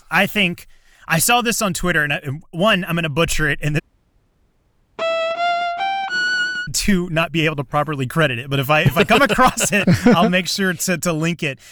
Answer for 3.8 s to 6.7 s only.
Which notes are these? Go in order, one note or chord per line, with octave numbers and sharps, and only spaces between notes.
E5
F5
G5
F#6